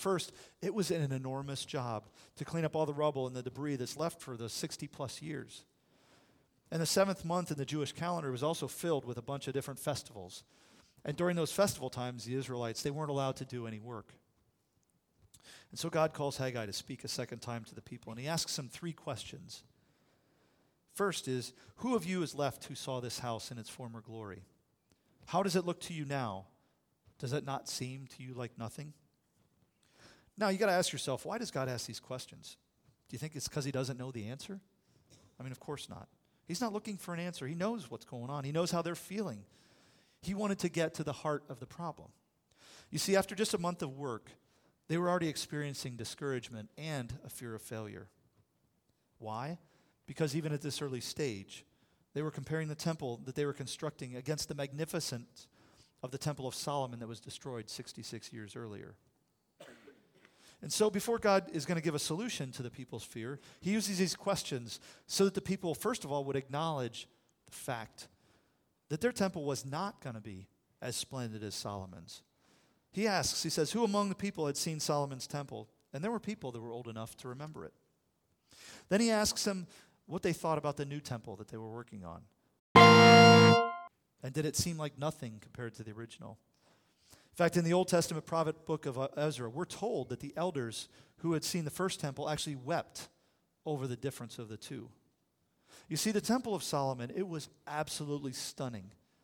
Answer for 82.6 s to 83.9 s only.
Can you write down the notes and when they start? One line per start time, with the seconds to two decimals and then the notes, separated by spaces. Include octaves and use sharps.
82.76 A2 E3 A#3 F5 C6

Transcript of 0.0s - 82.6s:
First, it was an enormous job to clean up all the rubble and the debris that's left for the 60 plus years. And the seventh month in the Jewish calendar was also filled with a bunch of different festivals. And during those festival times, the Israelites, they weren't allowed to do any work. And so God calls Haggai to speak a second time to the people, and he asks them three questions. First is, Who of you is left who saw this house in its former glory? How does it look to you now? Does it not seem to you like nothing? Now, you got to ask yourself why does God ask these questions? Do you think it's because he doesn't know the answer? I mean, of course not. He's not looking for an answer. He knows what's going on, he knows how they're feeling. He wanted to get to the heart of the problem. You see, after just a month of work, they were already experiencing discouragement and a fear of failure. Why? Because even at this early stage, they were comparing the temple that they were constructing against the magnificence of the Temple of Solomon that was destroyed 66 years earlier. And so, before God is going to give a solution to the people's fear, he uses these questions so that the people, first of all, would acknowledge the fact that their temple was not going to be as splendid as Solomon's. He asks, he says, Who among the people had seen Solomon's temple? And there were people that were old enough to remember it. Then he asks them what they thought about the new temple that they were working on.